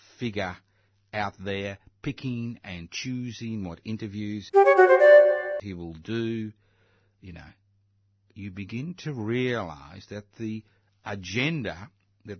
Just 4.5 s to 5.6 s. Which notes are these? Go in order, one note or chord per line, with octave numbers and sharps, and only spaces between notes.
G4
C#5
F#4
C5
D5